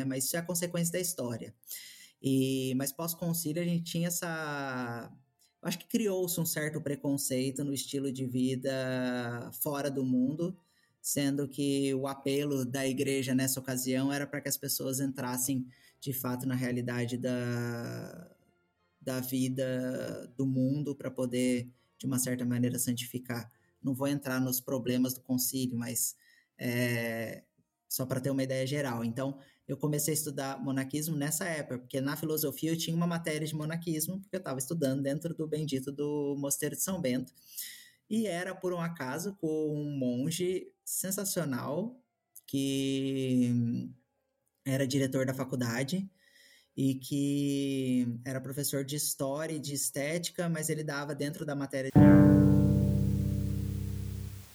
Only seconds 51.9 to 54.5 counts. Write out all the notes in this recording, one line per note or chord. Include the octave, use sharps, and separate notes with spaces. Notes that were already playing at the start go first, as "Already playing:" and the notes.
C2 G2 D3